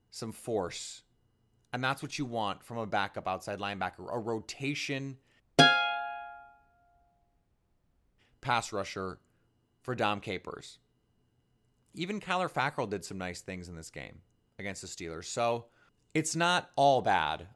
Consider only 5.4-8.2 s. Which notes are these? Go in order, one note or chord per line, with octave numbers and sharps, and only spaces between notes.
F5 G#5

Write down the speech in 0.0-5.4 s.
some force. And that's what you want from a backup outside linebacker, a rotation